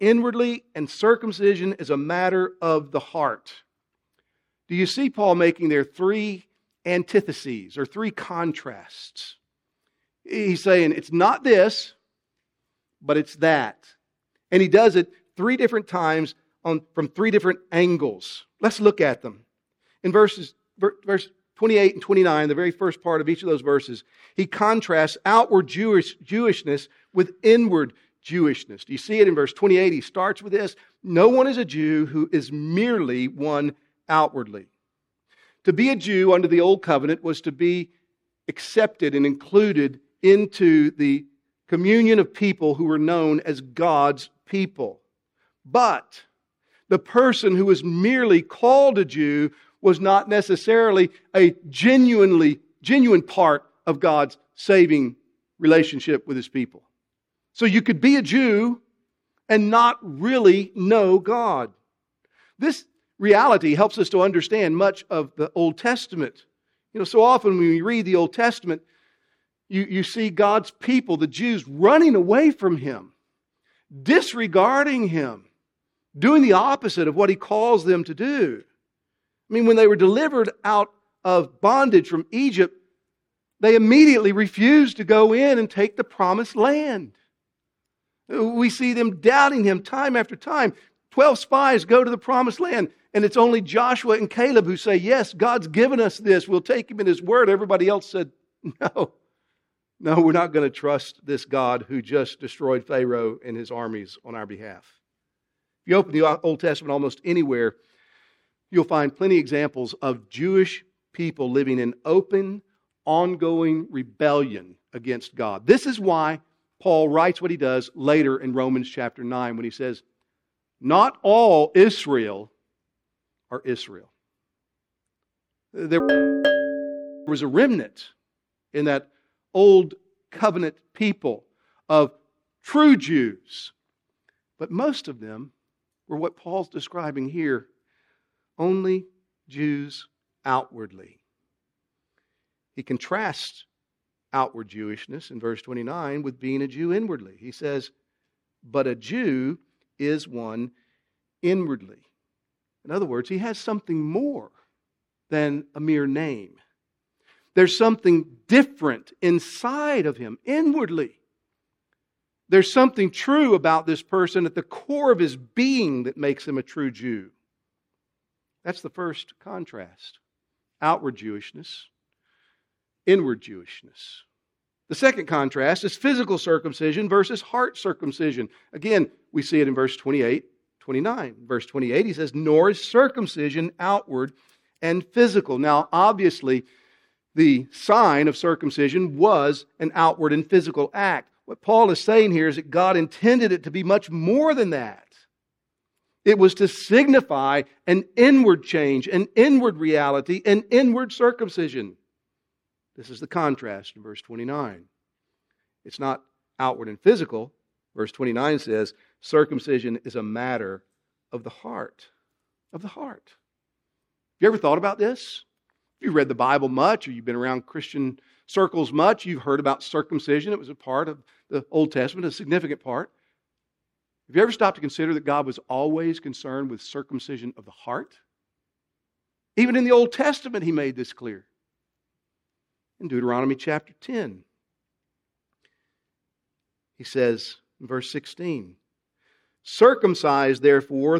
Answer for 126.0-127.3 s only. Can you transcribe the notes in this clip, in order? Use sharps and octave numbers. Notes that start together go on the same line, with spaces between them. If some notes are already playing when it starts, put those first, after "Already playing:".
Already playing: C#4 F#4 A4 C#5
D5
D5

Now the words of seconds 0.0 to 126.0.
inwardly, and circumcision is a matter of the heart. Do you see Paul making there three antitheses or three contrasts? He's saying it's not this, but it's that. And he does it three different times on, from three different angles. Let's look at them. In verses, verse 28 and 29, the very first part of each of those verses, he contrasts outward Jewish, Jewishness with inward Jewishness. Do you see it in verse 28? He starts with this No one is a Jew who is merely one outwardly. To be a Jew under the Old Covenant was to be accepted and included into the communion of people who were known as God's people. But the person who was merely called a Jew was not necessarily a genuinely genuine part of God's saving relationship with his people. So you could be a Jew and not really know God. This reality helps us to understand much of the Old Testament. You know, so often when we read the Old Testament, you, you see God's people, the Jews, running away from Him, disregarding Him, doing the opposite of what He calls them to do. I mean, when they were delivered out of bondage from Egypt, they immediately refused to go in and take the promised land. We see them doubting him time after time. Twelve spies go to the promised land, and it's only Joshua and Caleb who say, Yes, God's given us this. We'll take him in his word. Everybody else said, No. No, we're not going to trust this God who just destroyed Pharaoh and his armies on our behalf. If you open the Old Testament almost anywhere, you'll find plenty of examples of Jewish people living in open, ongoing rebellion against God. This is why Paul writes what he does later in Romans chapter 9 when he says, Not all Israel are Israel. There